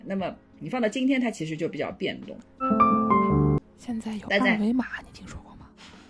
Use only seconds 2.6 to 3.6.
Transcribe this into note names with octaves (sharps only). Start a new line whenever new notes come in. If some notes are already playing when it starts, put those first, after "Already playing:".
Already playing: C4 E6
A3
D6
A3
G3 C6
D2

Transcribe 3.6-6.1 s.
现在有二维码，你听说过吗？